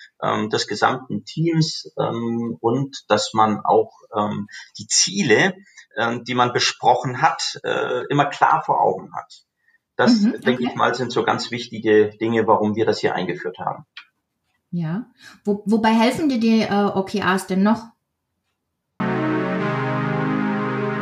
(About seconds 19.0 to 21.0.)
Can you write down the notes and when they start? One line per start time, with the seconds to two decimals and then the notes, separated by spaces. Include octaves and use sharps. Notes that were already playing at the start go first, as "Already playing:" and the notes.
Already playing: C3 F#3 A3 D#4
19.57 C3 D#3 G#3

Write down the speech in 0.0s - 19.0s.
ähm, des gesamten Teams ähm, und dass man auch die Ziele, ähm, die man besprochen hat, äh, immer klar vor Augen hat. Das, mhm, okay. denke ich mal, sind so ganz wichtige Dinge, warum wir das hier eingeführt haben. Ja. Wo, wobei helfen dir die äh, OKRs denn noch?